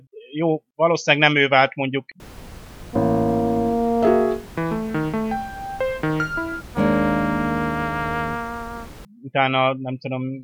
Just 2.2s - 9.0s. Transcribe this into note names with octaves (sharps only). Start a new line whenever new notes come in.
A1 A#3
F#4 G#4 E5
E3
A3
D#3
A3
G5
C5
D#3
F6
E4
D#2 G#3 A#3 D4